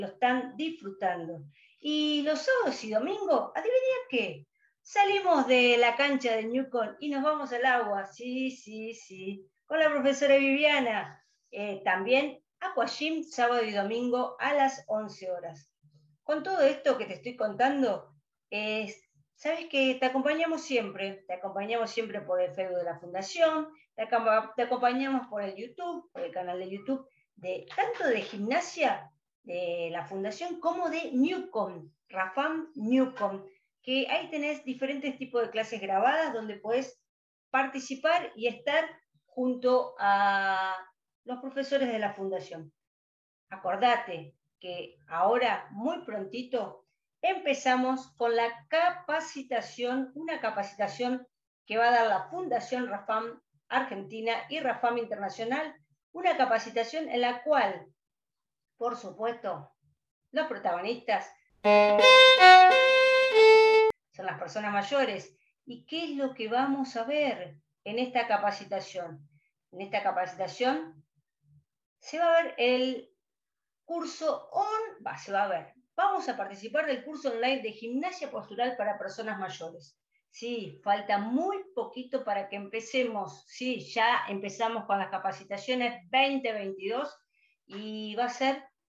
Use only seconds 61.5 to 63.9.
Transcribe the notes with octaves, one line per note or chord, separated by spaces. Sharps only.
G#3
C5
F#4
C5
A4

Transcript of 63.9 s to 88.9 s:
son las personas mayores. ¿Y qué es lo que vamos a ver en esta capacitación? En esta capacitación se va a ver el curso on, va, se va a ver. Vamos a participar del curso online de gimnasia postural para personas mayores. Sí, falta muy poquito para que empecemos. Sí, ya empezamos con las capacitaciones 2022 y va a ser